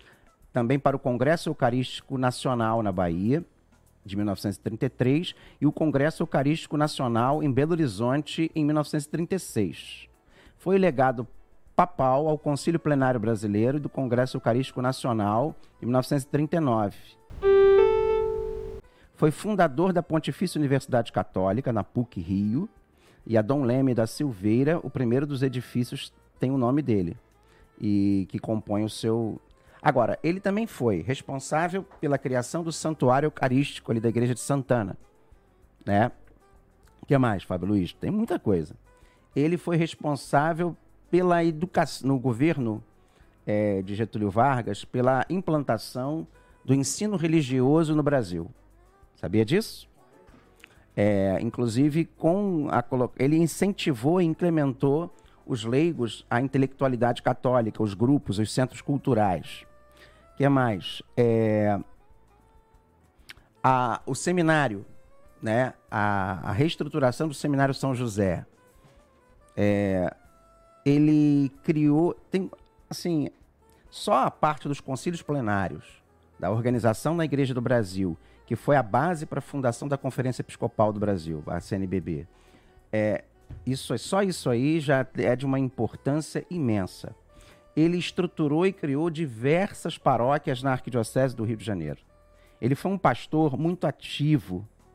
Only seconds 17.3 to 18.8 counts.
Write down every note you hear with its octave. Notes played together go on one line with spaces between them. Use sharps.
G4
A4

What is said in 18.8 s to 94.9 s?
Foi fundador da Pontifícia Universidade Católica, na PUC Rio, e a Dom Leme da Silveira, o primeiro dos edifícios, tem o nome dele, e que compõe o seu. Agora, ele também foi responsável pela criação do Santuário Eucarístico ali da Igreja de Santana né? O que mais, Fábio Luiz? Tem muita coisa. Ele foi responsável pela educação, no governo eh, de Getúlio Vargas, pela implantação do ensino religioso no Brasil. Sabia disso? É, inclusive, com a, ele incentivou e incrementou os leigos à intelectualidade católica, os grupos, os centros culturais. O que mais? É, a- o seminário, né? A, a reestruturação do seminário São José. É, ele criou, tem, assim, só a parte dos concílios plenários da organização na Igreja do Brasil, que foi a base para a fundação da Conferência Episcopal do Brasil, a CNBB. É, isso, só isso aí já é de uma importância imensa. Ele estruturou e criou diversas paróquias na Arquidiocese do Rio de Janeiro. Ele foi um pastor muito ativo